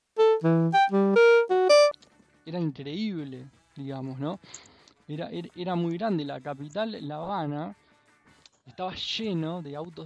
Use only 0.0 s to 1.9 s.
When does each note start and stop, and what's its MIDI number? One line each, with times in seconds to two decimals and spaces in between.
0.18 0.34 69
0.43 0.68 52
0.73 0.85 79
0.91 1.12 55
1.15 1.41 70
1.50 1.66 66
1.69 1.86 74